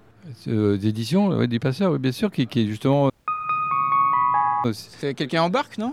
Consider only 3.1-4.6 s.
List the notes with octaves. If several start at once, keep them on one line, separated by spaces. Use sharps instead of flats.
D#6
D#6
C#6
C#6
B5
G#5